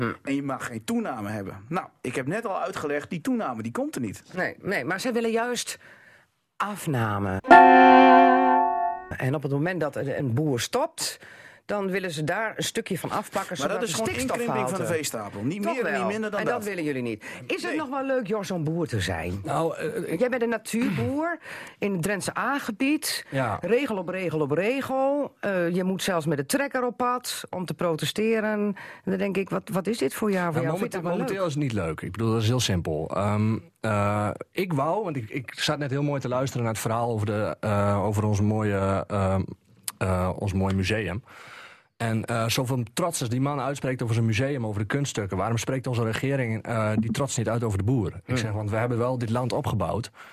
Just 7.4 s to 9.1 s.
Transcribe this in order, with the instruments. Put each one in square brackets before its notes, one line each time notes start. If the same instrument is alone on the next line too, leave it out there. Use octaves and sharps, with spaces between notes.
[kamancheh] C4 [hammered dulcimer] F#4 [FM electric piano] F5 A5